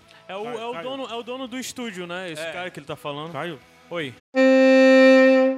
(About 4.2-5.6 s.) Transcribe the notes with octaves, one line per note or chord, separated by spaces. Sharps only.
C4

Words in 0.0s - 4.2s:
É o, Caio, é, o Caio. dono, é o dono do estúdio, né? Esse É. cara que ele tá falando. Caio, Oi.